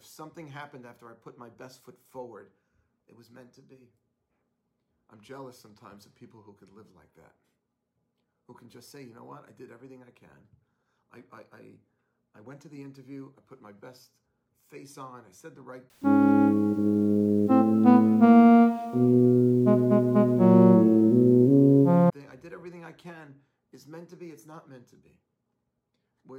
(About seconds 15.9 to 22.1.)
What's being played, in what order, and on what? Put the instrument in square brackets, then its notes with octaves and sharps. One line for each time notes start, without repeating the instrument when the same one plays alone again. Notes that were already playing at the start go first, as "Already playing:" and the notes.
[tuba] G#2 [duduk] C#4
[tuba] G#2
[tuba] A2 [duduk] C4
[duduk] B3
A#3
[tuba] B2
[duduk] G#3
G#3
G#3
[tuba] A#2 [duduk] F#3
[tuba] A2
B2
C#3
[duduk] F3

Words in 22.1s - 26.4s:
thing, I did everything I can. It's meant to be, it's not meant to be. We're